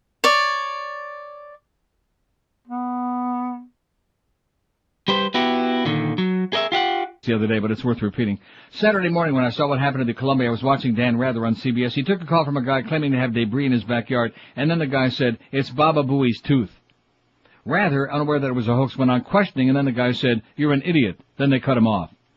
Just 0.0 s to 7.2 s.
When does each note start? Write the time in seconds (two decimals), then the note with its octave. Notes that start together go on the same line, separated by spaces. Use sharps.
0.24 C#5 D5
2.68 B3
5.08 G3 G4 B4 C5
5.34 B3 E4 F#4 G4
5.85 A#2 D3 D#3
6.18 F#3
6.53 G#4 A#4 D#5 E5
6.72 F4 G4 F5 F#5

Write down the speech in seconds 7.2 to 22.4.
the other day, but it's worth repeating. Saturday morning when I saw what happened at the Columbia, I was watching Dan Rather on CBS. He took a call from a guy claiming to have debris in his backyard, and then the guy said, it's Baba Booey's tooth. Rather, unaware that it was a hoax, went on questioning, and then the guy said, you're an idiot. Then they cut him off.